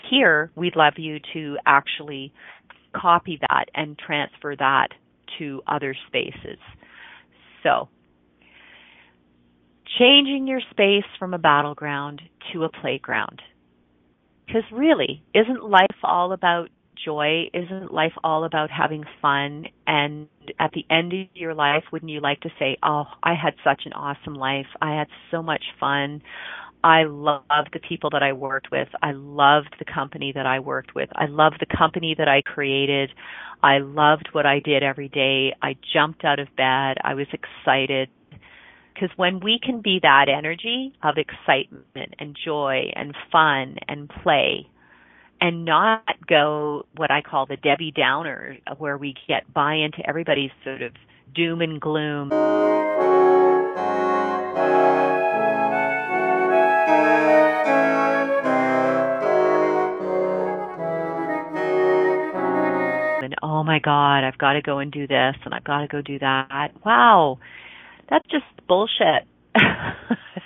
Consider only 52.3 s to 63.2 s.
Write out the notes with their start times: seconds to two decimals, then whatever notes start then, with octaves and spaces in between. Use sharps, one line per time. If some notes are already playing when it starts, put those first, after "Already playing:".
Already playing: C#3 G#3 D#4 F#4
52.57 C5 D#5
52.86 D#5
52.96 D#3 F#3 C#4 F#4 A4 C#5
53.74 G#2 F#3 C#4 F#4 C5 D#5
54.52 D#3 F#3 C#4 F#4 E5 G#5
54.92 E5 G#5
55.31 C#3 E3 A3
55.69 F#5 A5
56.08 F#2 E3 A3 C#4 F#4
56.48 E5 G#5
56.87 D#3 A3 D#4
57.25 D#5 F#5
57.64 E3 A3 C#4 C#5 E5
58.42 C3 E3 C4 C5 D#5
58.81 C#5 E5
59.20 D#3 G#3 D#4 F#4
59.59 C5 D#5
59.65 E5
59.72 D#5 F#5
59.98 F#2 D#3 F#3 C5
60.37 A4 C#5
60.46 G#4
60.57 G#4
60.66 F#4
60.76 F#2 C#3 E3 E4
61.15 E4
61.26 D#4
61.47 D#4
61.54 D#3 F#3 C#4 F#4
62.32 C3 F#3 C#4 E4
62.52 D#4
62.71 D#4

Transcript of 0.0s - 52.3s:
here, we'd love you to actually copy that and transfer that to other spaces. So, changing your space from a battleground to a playground. Because really, isn't life all about joy? Isn't life all about having fun? And at the end of your life, wouldn't you like to say, Oh, I had such an awesome life. I had so much fun. I loved the people that I worked with. I loved the company that I worked with. I loved the company that I created. I loved what I did every day. I jumped out of bed. I was excited. Because when we can be that energy of excitement and joy and fun and play, and not go what I call the Debbie Downer, where we get buy into everybody's sort of doom and gloom